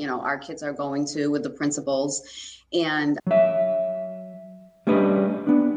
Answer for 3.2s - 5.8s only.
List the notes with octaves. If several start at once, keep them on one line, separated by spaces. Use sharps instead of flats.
F#3 E5
G3 A3 C#4 D4 B4 D#5
B3 D4